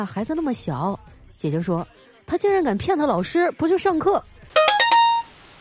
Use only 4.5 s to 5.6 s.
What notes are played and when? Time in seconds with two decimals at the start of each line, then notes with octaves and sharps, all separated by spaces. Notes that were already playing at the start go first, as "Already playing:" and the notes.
4.56 D#5
4.68 G#5
4.80 A#5
4.92 A#5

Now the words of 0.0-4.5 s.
孩子那么小。姐姐说，他竟然敢骗他老师，不去上课。